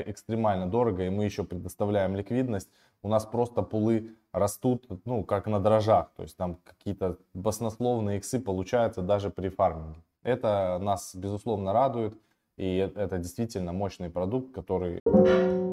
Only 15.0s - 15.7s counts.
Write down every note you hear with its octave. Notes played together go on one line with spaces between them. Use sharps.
A#4
F#3 C5